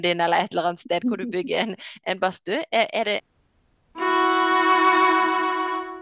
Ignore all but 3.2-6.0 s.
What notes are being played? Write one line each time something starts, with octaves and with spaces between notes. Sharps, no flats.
E4 F#4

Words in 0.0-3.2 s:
din eller et eller annet sted hvor du bygger en, en badstue? Er, er,